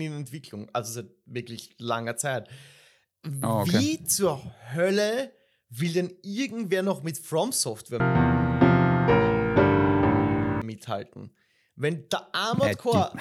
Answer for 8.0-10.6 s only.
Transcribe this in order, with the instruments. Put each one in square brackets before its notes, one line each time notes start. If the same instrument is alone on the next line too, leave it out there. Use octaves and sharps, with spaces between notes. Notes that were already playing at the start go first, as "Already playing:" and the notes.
Already playing: [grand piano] C3 F3 A#4
E2
C3 F3
A1 A#4
G2 D3 G3
A1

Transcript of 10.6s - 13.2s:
mithalten? Wenn der Armored Core